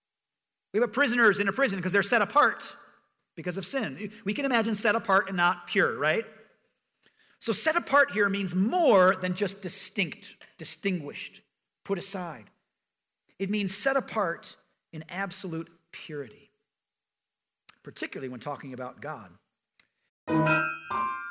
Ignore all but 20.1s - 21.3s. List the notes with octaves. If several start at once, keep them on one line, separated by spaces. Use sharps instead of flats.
D#3 B4 D#5
E6 F6 G6 D#7 E7
C6 D6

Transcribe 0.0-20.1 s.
We have prisoners in a prison because they're set apart because of sin. We can imagine set apart and not pure, right? So set apart here means more than just distinct, distinguished, put aside. It means set apart in absolute purity particularly when talking about God.